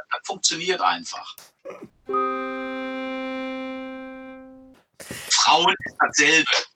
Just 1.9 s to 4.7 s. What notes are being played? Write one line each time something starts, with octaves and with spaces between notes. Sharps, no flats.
C4 G4 D#6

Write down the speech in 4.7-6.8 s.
Frauen ist dasselbe.